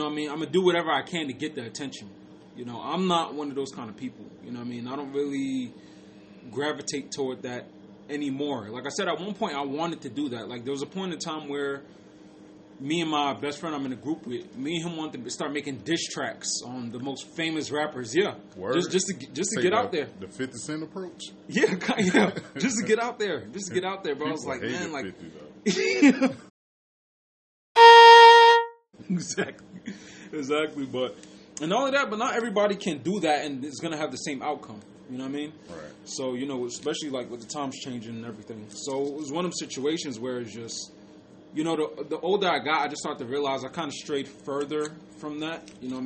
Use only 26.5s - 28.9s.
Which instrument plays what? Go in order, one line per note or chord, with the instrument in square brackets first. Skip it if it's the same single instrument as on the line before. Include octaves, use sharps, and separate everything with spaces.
[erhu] A#4